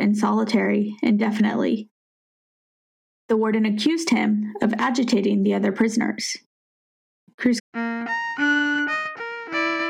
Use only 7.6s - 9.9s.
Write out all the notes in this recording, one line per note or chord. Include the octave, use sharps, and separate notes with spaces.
A#3
A#5
D4 F#6
D#5
A#4
E4 D5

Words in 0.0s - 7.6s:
in solitary indefinitely. The warden accused him of agitating the other prisoners. Cruz